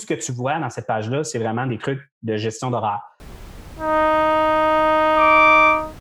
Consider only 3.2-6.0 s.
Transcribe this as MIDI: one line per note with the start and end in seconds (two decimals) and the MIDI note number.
3.79 5.89 63
5.18 5.79 86